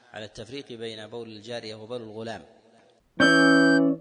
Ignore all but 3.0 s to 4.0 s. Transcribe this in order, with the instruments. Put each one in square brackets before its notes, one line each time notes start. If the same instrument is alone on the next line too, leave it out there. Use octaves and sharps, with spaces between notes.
[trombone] E3 [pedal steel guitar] C#4 D5 E6 [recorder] G6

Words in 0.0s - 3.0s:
على التفريق بين بول الجارية وبول الغلام.